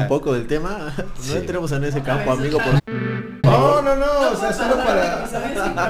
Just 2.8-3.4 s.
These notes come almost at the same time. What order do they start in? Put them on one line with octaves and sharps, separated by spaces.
A3 B2 G3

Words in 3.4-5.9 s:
No, favor. no, no, o No sea, solo para...